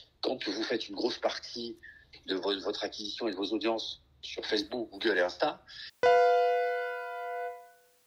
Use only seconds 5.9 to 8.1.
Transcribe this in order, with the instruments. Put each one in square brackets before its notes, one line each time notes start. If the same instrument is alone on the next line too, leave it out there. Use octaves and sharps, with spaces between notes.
[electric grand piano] B4 F5